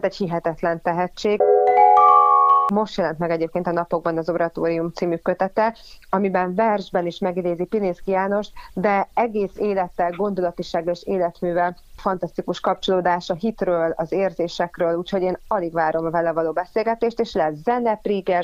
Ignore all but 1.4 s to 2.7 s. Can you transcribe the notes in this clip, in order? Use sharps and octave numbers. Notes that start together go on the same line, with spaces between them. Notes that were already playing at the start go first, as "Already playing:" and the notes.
Already playing: G#4 B4 D5 F#5
F#5
G#5
D6
C#6
C#6